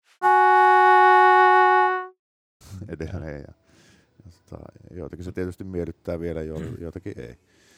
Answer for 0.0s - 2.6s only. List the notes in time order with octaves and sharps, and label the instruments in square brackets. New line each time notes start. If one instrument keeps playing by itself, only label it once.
[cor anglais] F#4 [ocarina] G#5